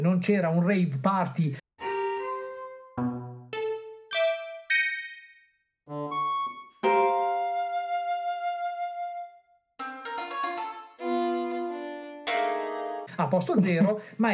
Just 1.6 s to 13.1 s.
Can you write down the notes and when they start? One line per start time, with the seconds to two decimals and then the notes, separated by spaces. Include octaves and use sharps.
1.79 G4 A#4
2.21 C5
2.98 B2
3.53 A4
4.11 E5 D6 G6
4.70 G6 A#6 C#7 D#7
5.88 D3
6.11 C#6
6.83 G4 A#4 C5 F5
9.79 C4
10.05 A#4
10.18 F4
10.31 C#5
10.43 F4
10.57 A4
10.99 B3 F4
11.67 D4
12.27 A3 A#3 D#4 G#4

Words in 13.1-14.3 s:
a posto zero, ma